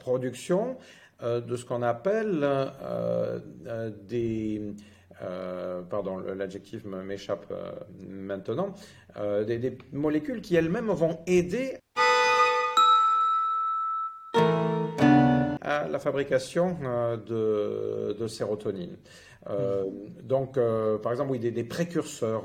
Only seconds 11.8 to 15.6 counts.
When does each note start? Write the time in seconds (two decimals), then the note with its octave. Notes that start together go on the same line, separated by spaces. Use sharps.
11.97 A4 B4 D#6
12.77 E6
14.34 E3 A3 A#4
14.98 D#2 C#3 B3 D4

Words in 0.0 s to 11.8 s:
production de ce qu'on appelle des euh, pardon, l'adjectif m'échappe euh, maintenant, euh, des, molécules qui elles-mêmes vont aider